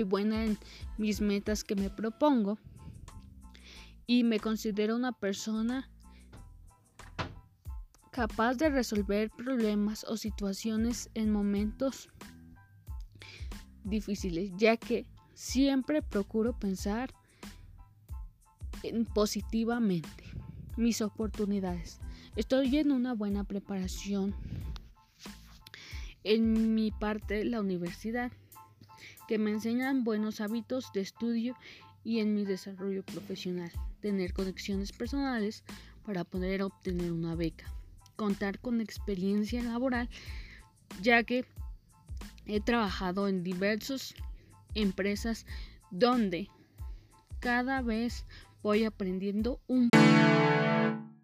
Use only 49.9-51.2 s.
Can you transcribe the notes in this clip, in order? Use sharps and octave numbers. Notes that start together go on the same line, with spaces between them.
D3 E3 A3